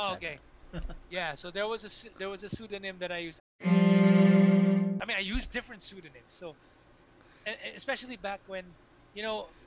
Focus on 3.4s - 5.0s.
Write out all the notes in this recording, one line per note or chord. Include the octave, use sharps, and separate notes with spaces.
F3 G3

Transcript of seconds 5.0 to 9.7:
I mean, I used different pseudonyms. So, especially back when, you know,